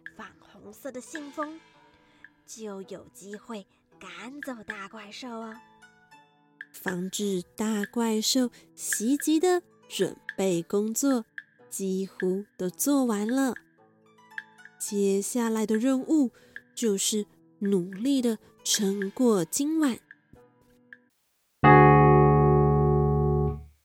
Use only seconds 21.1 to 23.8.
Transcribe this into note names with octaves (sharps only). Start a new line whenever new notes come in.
D2 F#4 G#4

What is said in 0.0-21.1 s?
放红色的信封，就有机会赶走大怪兽哦。防止大怪兽袭击的准备工作几乎都做完了，接下来的任务就是努力的撑过今晚。